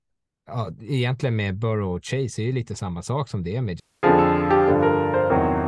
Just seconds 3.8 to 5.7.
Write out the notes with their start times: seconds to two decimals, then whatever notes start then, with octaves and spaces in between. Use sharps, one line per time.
4.03 F2 D3 F3 G#4
4.19 A4
4.50 G4
4.67 G2 D3 F3
4.82 A#4
5.14 C5
5.30 E2 C3 D#3 F#3